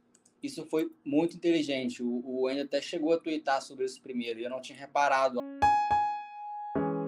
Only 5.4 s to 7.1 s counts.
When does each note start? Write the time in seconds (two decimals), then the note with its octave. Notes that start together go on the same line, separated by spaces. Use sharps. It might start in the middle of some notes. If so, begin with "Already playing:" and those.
Already playing: C#4
5.62 G#5
5.91 G#5
6.75 E3 G#3 C#4